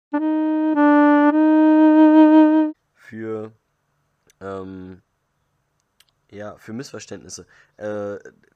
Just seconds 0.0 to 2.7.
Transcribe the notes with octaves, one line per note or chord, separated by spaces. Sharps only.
D4
D#4
D4
D#4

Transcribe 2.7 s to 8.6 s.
für, ähm, ja, für Missverständnisse. Äh,